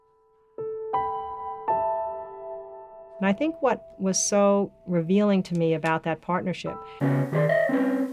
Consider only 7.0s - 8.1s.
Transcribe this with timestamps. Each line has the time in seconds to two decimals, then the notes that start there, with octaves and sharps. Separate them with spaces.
7.01 C#3 B3 C#4 F#4 C#5
7.32 D#3 G4 G#4 C5 D5 C6
7.49 C#5 D#5 E5
7.69 C4 C#4 B4 C#5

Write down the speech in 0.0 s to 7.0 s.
And I think what was so revealing to me about that partnership